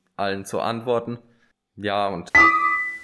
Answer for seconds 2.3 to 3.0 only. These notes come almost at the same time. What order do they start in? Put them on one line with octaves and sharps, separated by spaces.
B6 D#6 D6